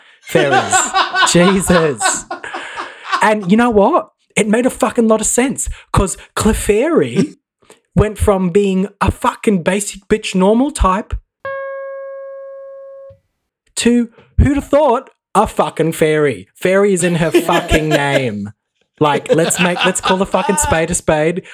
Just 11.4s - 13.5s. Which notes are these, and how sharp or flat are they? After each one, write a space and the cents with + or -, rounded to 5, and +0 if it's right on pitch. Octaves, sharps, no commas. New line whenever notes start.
C#5 -30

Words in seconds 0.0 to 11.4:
Fairies. Jesus. And you know what? It made a fucking lot of sense. Cause Clefairy went from being a fucking basic bitch normal type